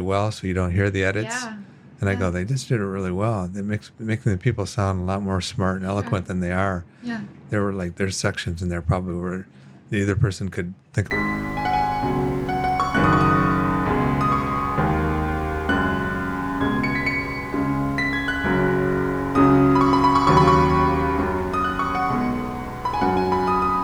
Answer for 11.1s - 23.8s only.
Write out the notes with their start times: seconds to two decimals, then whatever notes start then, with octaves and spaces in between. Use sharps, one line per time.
11.11 G#1 G#2 G#3 B6
11.57 G#5
11.65 F#5
11.73 G#5
12.03 C#2 B2 F#3
12.49 F#5
12.64 F#5
12.80 C#6
12.94 F#1 F#2 D#3 F#6
13.04 D#6
13.13 C#6
13.21 D#6
13.86 C#2 B2 G#3
14.21 D#6
14.32 C#6
14.78 D#2 D#3 G#3
15.69 F#2 C#3 G#3 F#6
16.61 C#2 B2 G#3 G#6
16.84 C#7
16.95 B6
17.06 C#7
17.52 C#2 C#3 G#3
17.98 B6
18.13 G#6
18.28 F#6
18.44 F#1 F#2 F#3
19.35 C#2 C#3 F#3 D#6
19.75 B5
19.81 C#6
19.93 B5
20.04 B5
20.15 C#6
20.27 D#2 C#3 F#3 C#6
20.37 B5
20.47 C#6
21.18 F#2 F#3
21.54 D#6
21.64 F#6
21.79 C#6
21.95 F#5
22.10 B1 B2 G#3
22.85 B5
22.93 G#5
23.01 F#2 F#3 F#5
23.17 G#5
23.32 B5
23.47 D#6
23.62 D#6